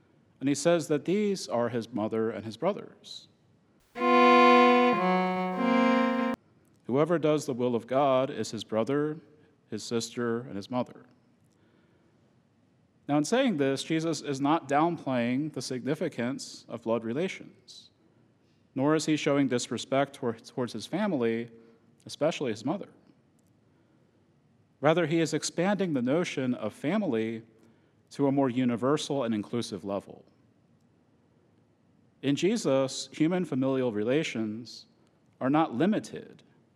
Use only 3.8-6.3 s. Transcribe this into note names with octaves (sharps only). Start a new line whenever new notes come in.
B3 F4
F#3
A#3 C4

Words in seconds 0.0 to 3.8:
and he says that these are his mother and his brothers.